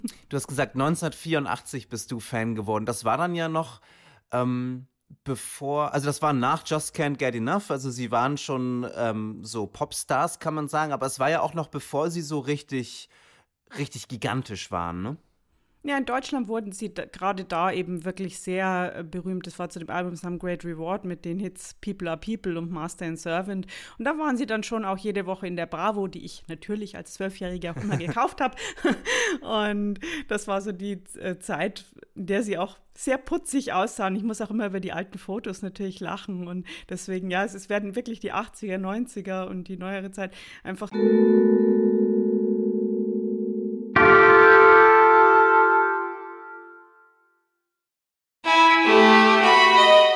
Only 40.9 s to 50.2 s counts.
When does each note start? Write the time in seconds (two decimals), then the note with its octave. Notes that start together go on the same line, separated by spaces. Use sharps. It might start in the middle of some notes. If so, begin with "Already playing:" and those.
40.91 G#3 A3 B3 F#4 A4 A#4
43.96 F4 G4 A4
48.44 E4 G#5
48.85 A3 G4
49.42 F#4 B5
49.76 D#5